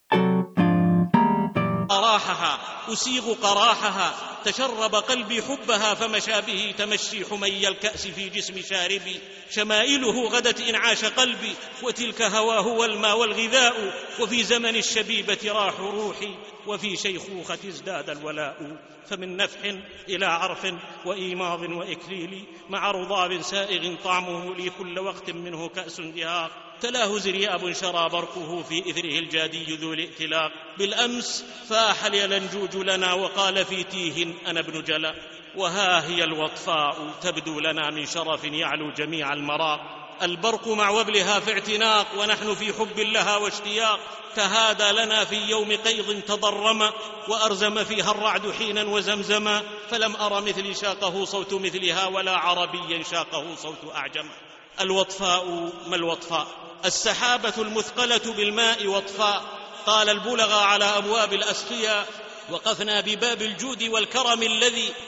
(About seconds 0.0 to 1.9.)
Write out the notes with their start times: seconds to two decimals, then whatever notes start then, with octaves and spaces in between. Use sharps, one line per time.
0.12 C3 F#3 F#4 A4 D5 A5
0.57 F2 G#2 F3 D4 F4
1.14 E2 G3 G#3 A#3 A#5 B5
1.55 F#2 A#2 E3 G3 D5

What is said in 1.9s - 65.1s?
راحها أسيغ قراحها تشرب قلبي حبها فمشى به تمشي حمي الكأس في جسم شاربي شمائله غدت انعاش قلبي وتلك هواه والماء والغذاء وفي زمن الشبيبة راح روحي وفي شيخوخة ازداد الولاء فمن نفح إلى عرف وإيماض وإكليل مع رضاب سائغ طعمه لي كل وقت منه كأس دهاق تلاه زرياب شرى برقه في إثره الجادي ذو الائتلاق. بالأمس فاح اليلنجوج لنا وقال في تيه أنا ابن جلا. وها هي الوطفاء تبدو لنا من شرف يعلو جميع المراق. البرق مع وبلها في اعتناق ونحن في حب لها واشتياق. تهادى لنا في يوم قيض تضرم وأرزم فيها الرعد حينا وزمزما فلم أر مثلي شاقه صوت مثلها ولا عربيا شاقه صوت أعجم. الوطفاء ما الوطفاء؟ السحابة المثقلة بالماء وطفاء قال البلغى على أبواب الأسقياء وقفنا بباب الجود والكرم الذي